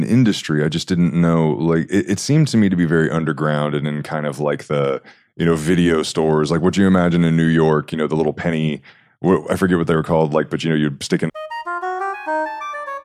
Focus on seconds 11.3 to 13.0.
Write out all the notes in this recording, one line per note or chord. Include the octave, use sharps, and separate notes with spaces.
D#5
A#5
F4
F#4
G4
G#5
D#4
A5
D6
D5
C#5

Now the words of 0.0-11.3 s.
industry. I just didn't know, like, it, it seemed to me to be very underground and in kind of like the, you know, video stores. Like what you imagine in New York, you know, the little penny, I forget what they were called, like, but you know, you'd stick in